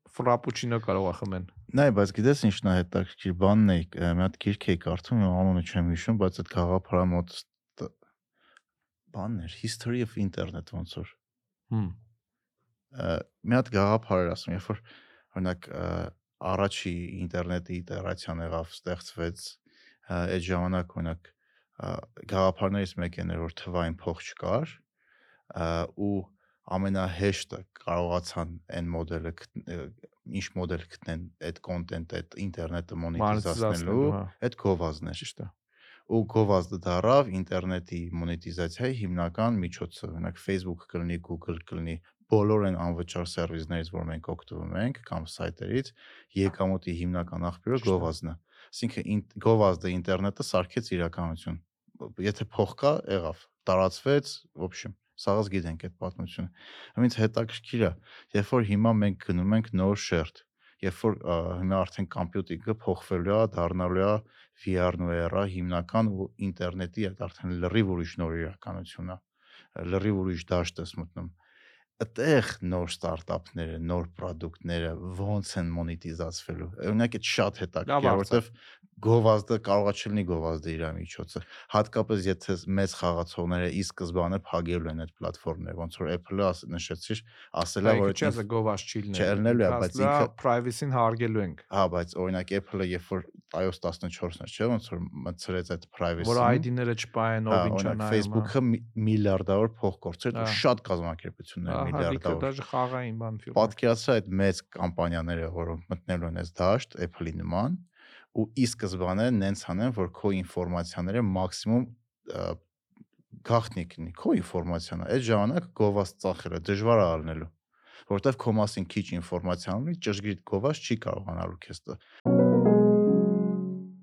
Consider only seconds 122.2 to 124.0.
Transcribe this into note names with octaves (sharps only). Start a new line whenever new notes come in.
B2 F#3 C#4 C#5
B3 B4
A#3 A#4
G#3 G#4
C#3 F#3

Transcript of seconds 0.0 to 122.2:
ֆրապուչինո կարող է խմեն։ Նայ, բայց գիտես ինչն է հետաքրքիր բանն է, մի հատ գիրք էի կարդում, անունը չեմ հիշում, բայց այդ գաղափարը մոտ բանն էր, History of Internet ոնց որ Հմ։ մի հատ գաղափար էր ասում, երբ որ օրինակ առաջի ինտերնետի իտերացիան եղավ, ստեղծվեց, այդ ժամանակ օրինակ գաղափարներից մեկն էր, որ թվային փող չկար, ու ամենահեշտը կարողացան այն մոդելը գտ- ը, ինչ մոդել գտնեն այդ կոնտենտը, այդ ինտերնետը մոնետիզացնելու, Monetize-ացնելու, հա։ այդ գովազդն էր Ճիշտ է։ ու գովազդը դարավ ինտերնետի մոնետիզացիայի հիմնական միջոցը։ Օրինակ Facebook կլինի, Google կլինի, բոլոր այն անվճար սերվիսներից, որ մենք օգտվում ենք կամ սայթերից, եկամուտի հիմնական աղբյուրը Ճիշտ է։ գովազդն է։ Այսինքն ին- գովազդը ինտերնետը սարքեց իրականություն։ Եթե փող կա, եղավ, տարածվեց, в общем, սաղած գիտենք այդ պատմությունը։ Հենց հետաքրքիր է, երբ որ հիմա մենք գնում ենք նոր շերտ, երբ որ հիմա արդեն համբյուտիկը փոխվելու է, դառնալու է VR-ն ու AR-ը հիմնական ու ինտերնետի այդ արդեն լրիվ ուրիշ նոր իրականություն է լրիվ ուրիշ դաշտ ես մտնում այդտեղ նոր ստարտափները, նոր ապրանքները ոնց են մոնետիզացվելու։ Օրինակ այդ շատ հետաքրքիր որովհետև գովազդը կարողա չլինի գովազդը իր միջոցը։ Հատկապես եթե մեծ խաղացողները ի սկզբանե փագելու են այդ պլատֆորմները, ոնց որ Apple-ը նշեցիր, ասել է, Որ չէ, այդ դա գովազ չի լինել։ Չէ, ելնելու է, բայց ինքը- privacy-ին հարգելու ենք, Հա, բայց օրինակ Apple-ը երբ որ iOS 14-ն էր, չէ՞, ոնց որ մցրեց այդ privacy-ին։ որ ID-ները չպայեն, Հա, ով ինչ օրինակ Facebook-ը մի- միլիարդավոր փող կորցրեց ու շատ կազմակերպություններ Միլիարդավոր։ դաժե խաղային բան ֆիլմ։ Պատկերացրա այդ մեծ կամպանիաները, որոնք մտնելու են այս դաշտ, Apple-ի նման, ու ի սկզբանե նենց անեն, որ քո ինֆորմացիաները մաքսիմում ը, գաղտնի կնի, քո ինֆորմացիան Այդ ժամանակ գովազ ծախելը դժվար է ալնելու որտեվ քո մասին քիչ ինֆորմացիա ունի, ճշգրիտ գովազ չի կարողանալու քեզ տա։